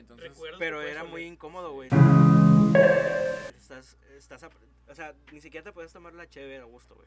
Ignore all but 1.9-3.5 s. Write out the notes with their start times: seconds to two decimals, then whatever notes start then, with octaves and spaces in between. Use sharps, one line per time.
1.92 C#2 C#3 E3 G#3
2.75 C#5
2.83 C5 D5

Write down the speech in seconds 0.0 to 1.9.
Entonces, Recuerdo Pero era muy incómodo, güey.